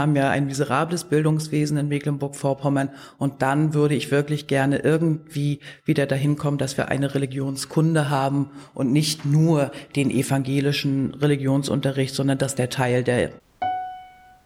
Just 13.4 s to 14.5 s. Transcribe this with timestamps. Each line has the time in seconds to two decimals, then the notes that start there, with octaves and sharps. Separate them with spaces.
13.62 F#5